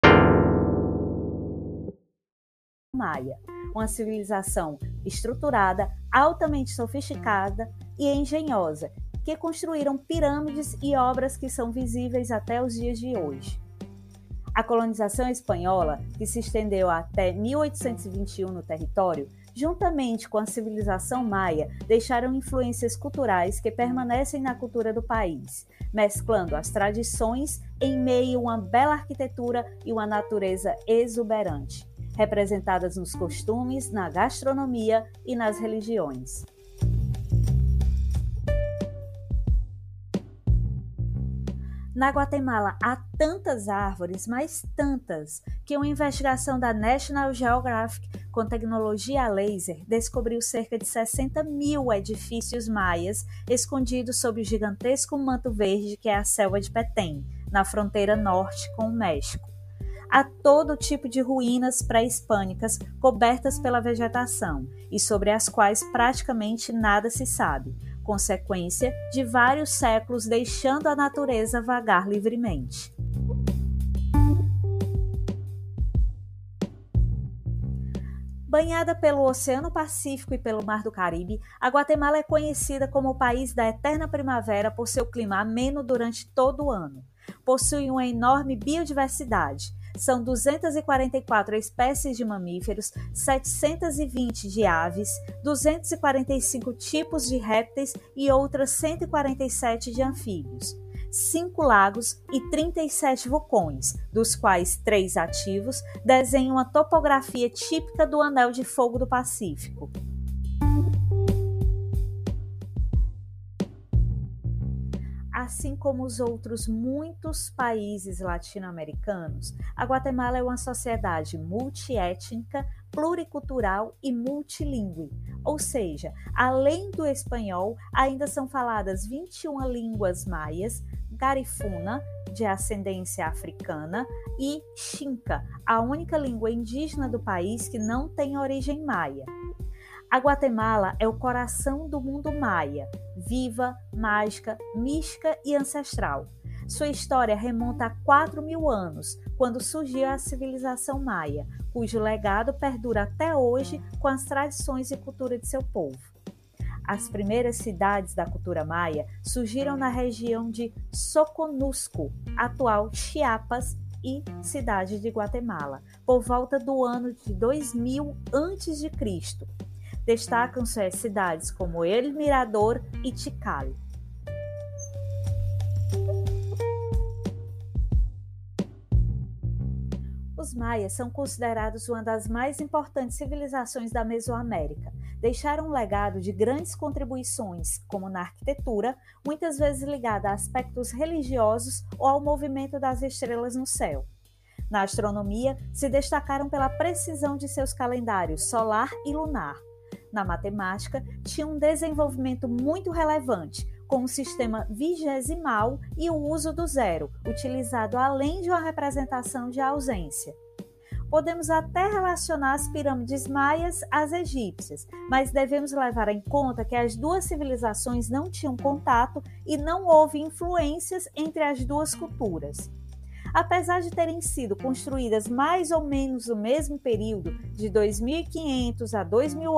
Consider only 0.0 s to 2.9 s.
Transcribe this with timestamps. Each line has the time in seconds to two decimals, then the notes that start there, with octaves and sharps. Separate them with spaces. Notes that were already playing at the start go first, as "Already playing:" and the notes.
0.04 G#1 E2 D3 F4 A#4 G5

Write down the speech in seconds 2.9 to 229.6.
maia, uma civilização estruturada, altamente sofisticada e engenhosa, que construíram pirâmides e obras que são visíveis até os dias de hoje. A colonização espanhola, que se estendeu até 1821 no território, juntamente com a civilização maia, deixaram influências culturais que permanecem na cultura do país, mesclando as tradições em meio a uma bela arquitetura e uma natureza exuberante, representadas nos costumes, na gastronomia e nas religiões. Na Guatemala há tantas árvores, mas tantas, que uma investigação da National Geographic com tecnologia laser descobriu cerca de 60 mil edifícios maias escondidos sob o gigantesco manto verde que é a selva de Petém, na fronteira norte com o México. Há todo tipo de ruínas pré-hispânicas cobertas pela vegetação e sobre as quais praticamente nada se sabe consequência de vários séculos deixando a natureza vagar livremente. Banhada pelo Oceano Pacífico e pelo Mar do Caribe, a Guatemala é conhecida como o país da eterna primavera por seu clima ameno durante todo o ano. Possui uma enorme biodiversidade, são 244 espécies de mamíferos, 720 de aves, 245 tipos de répteis e outras 147 de anfíbios. Cinco lagos e 37 vulcões, dos quais três ativos, desenham a topografia típica do Anel de Fogo do Pacífico. Assim como os outros muitos países latino-americanos, a Guatemala é uma sociedade multiétnica, pluricultural e multilingüe, ou seja, além do espanhol, ainda são faladas 21 línguas maias, garifuna, de ascendência africana, e xinca, a única língua indígena do país que não tem origem maia. A Guatemala é o coração do mundo maia, viva, mágica, mística e ancestral. Sua história remonta a 4 mil anos, quando surgiu a civilização maia, cujo legado perdura até hoje com as tradições e cultura de seu povo. As primeiras cidades da cultura maia surgiram na região de Soconusco, atual Chiapas e cidade de Guatemala, por volta do ano de 2000 a.C Destacam-se as cidades como El Mirador e Tikal. Os maias são considerados uma das mais importantes civilizações da Mesoamérica. Deixaram um legado de grandes contribuições, como na arquitetura, muitas vezes ligada a aspectos religiosos ou ao movimento das estrelas no céu. Na astronomia, se destacaram pela precisão de seus calendários solar e lunar, na matemática, tinha um desenvolvimento muito relevante, com o sistema vigesimal e o uso do zero, utilizado além de uma representação de ausência. Podemos até relacionar as pirâmides maias às egípcias, mas devemos levar em conta que as duas civilizações não tinham contato e não houve influências entre as duas culturas. Apesar de terem sido construídas mais ou menos no mesmo período, de 2500 a 2000